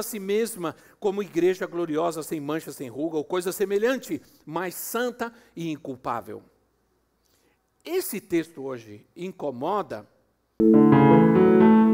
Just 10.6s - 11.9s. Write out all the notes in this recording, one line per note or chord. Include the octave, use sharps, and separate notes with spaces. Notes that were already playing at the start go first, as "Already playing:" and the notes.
Already playing: A3 E4 A4
D3
C#3
E3
F#3
A3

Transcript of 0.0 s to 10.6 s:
a si mesma como igreja gloriosa, sem mancha, sem ruga, ou coisa semelhante, mas santa e inculpável. Esse texto hoje incomoda,